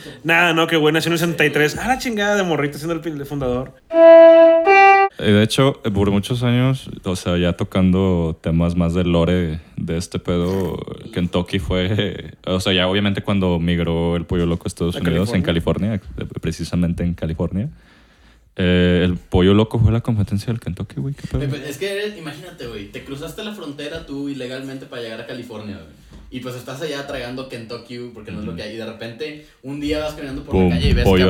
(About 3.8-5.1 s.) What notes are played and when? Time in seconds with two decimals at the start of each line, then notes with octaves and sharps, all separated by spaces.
3.93 E4
4.66 G4